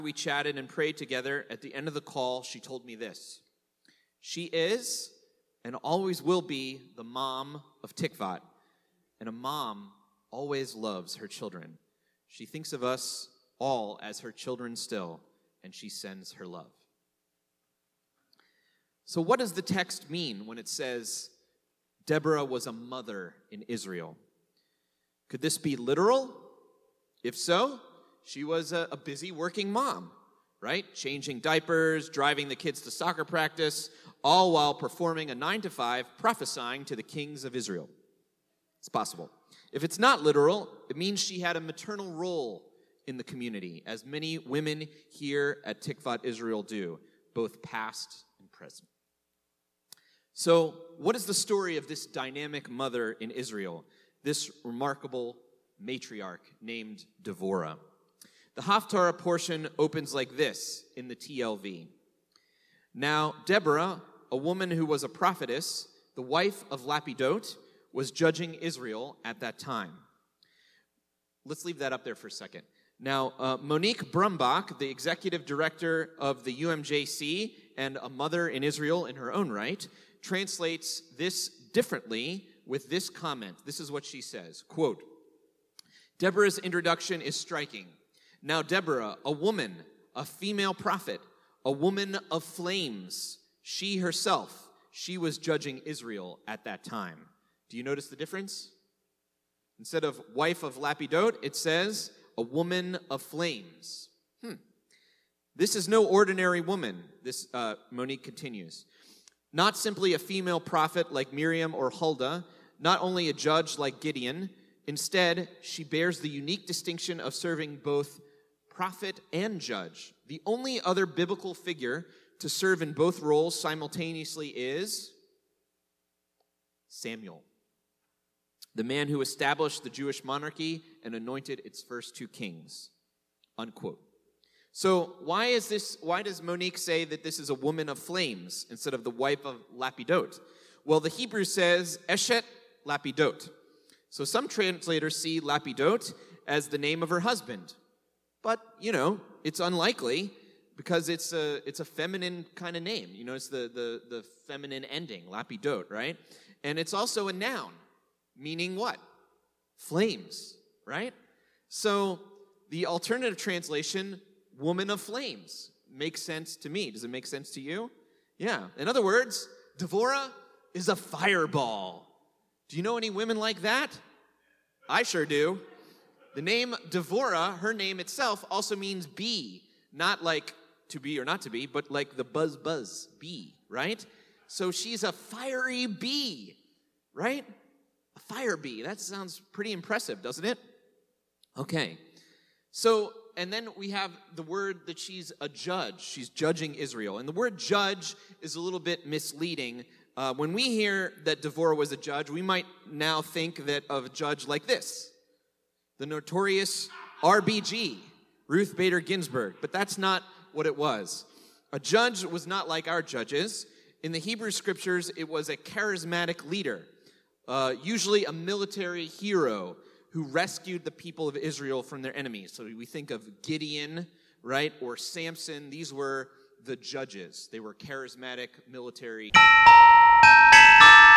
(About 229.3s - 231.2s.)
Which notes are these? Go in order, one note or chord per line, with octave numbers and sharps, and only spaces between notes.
A5 E6 A#6 D7 F#7
A#5
A5 G6 D#7
A5 G#6 B6 C#7 E7 F#7
D6 E6 A6